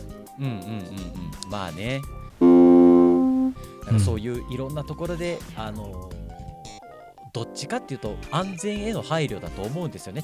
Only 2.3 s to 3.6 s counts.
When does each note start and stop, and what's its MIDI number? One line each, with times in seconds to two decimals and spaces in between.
2.41 3.16 41
2.41 3.47 60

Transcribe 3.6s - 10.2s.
なんかそういういろんなところで、あのーどっちかっていうと安全への配慮だと思うんですよね。